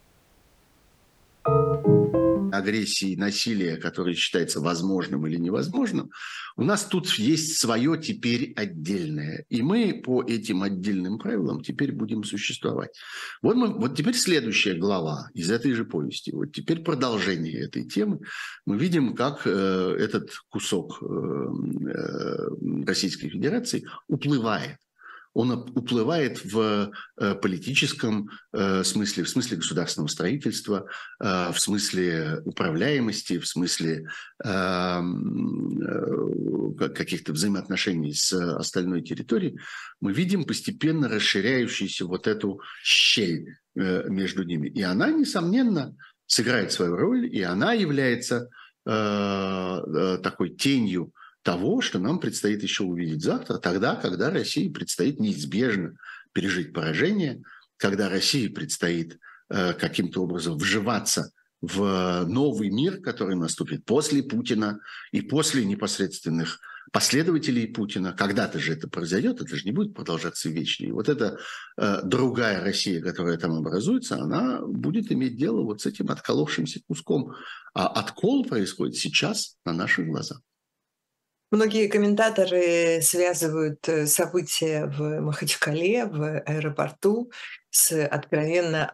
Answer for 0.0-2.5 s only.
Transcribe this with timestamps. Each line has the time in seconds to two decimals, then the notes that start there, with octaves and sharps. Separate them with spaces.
1.45 D#2 C#3 A4 A#4 E5 D#6
1.84 A#2 C#3 E3 G3 D#4 G#4
2.12 C2 F2 E4 C5
2.36 G3